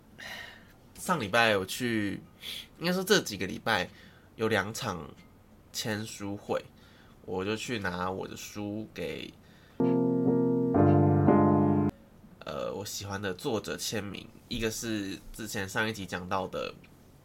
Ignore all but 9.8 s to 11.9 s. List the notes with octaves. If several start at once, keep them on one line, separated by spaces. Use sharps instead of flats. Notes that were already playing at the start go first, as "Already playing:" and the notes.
Already playing: C3 F3 A#3
C3 F3 A#3
G2 D3 G#3 D4 F4
G2 D3 G#3 D4 F4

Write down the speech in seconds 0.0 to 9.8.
上礼拜我去，应该说这几个礼拜。有两场签书会，我就去拿我的书给